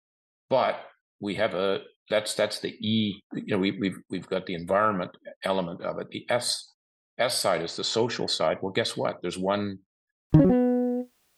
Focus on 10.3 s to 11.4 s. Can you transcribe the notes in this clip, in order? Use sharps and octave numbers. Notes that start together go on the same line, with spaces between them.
D#3
C#4
F#3
B3